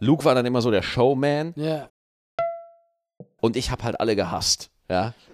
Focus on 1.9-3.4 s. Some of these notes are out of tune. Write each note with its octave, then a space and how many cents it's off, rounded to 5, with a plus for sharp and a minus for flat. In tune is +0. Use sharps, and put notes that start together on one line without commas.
E5 +40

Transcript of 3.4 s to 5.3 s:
und ich habe halt alle gehasst. Ja,